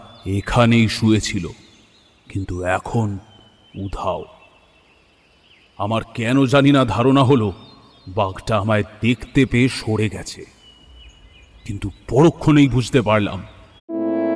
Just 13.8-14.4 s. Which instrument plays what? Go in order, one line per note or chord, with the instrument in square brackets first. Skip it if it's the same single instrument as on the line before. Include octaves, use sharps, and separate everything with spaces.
[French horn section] A#2 A3 C4 E4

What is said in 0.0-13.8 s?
এখানেই শুয়েছিল, কিন্তু এখন উধাও। আমার কেন জানি না ধারণা হলো বাঘটা আমায় দেখতে পেয়ে সরে গেছে। কিন্তু পরক্ষণেই বুঝতে পারলাম